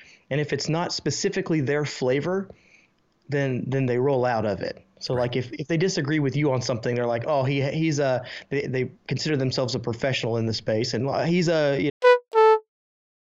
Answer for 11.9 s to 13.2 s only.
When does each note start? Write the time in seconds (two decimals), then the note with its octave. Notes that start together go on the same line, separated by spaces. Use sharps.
12.04 B4
12.35 A4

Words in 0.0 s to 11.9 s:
And if it's not specifically their flavor, then then they roll out of it. So like if, if they disagree with you on something, they're like, oh, he he's a they, they consider themselves a professional in the space, and uh, he's a you